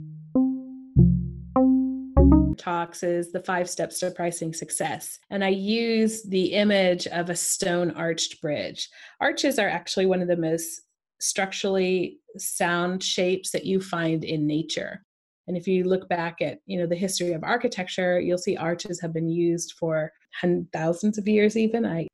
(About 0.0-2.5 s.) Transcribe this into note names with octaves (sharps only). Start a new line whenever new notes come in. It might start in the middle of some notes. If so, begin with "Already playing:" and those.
Already playing: D#3
C4
C#2 C3 F3
C4
C#2 C#3 F#3 C#4
D#4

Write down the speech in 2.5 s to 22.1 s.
talks, is the five steps to pricing success. And I use the image of a stone arched bridge. Arches are actually one of the most structurally sound shapes that you find in nature. And if you look back at, you know, the history of architecture, you'll see arches have been used for thousands of years even. I